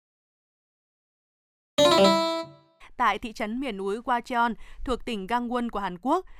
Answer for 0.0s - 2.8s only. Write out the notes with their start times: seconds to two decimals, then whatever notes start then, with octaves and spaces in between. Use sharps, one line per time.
1.78 D4
1.85 F4
1.91 E4
1.98 G3
2.04 E4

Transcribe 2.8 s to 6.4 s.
tại thị trấn miền núi Gwacheon thuộc tỉnh Gangwon của Hàn Quốc.